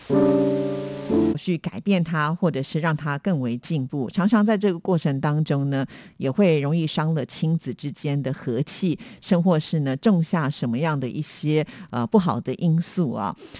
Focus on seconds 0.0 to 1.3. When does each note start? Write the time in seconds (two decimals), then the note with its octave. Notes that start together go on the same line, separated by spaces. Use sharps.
0.09 C#3 G3 D4
1.09 F2 D3 A3 E4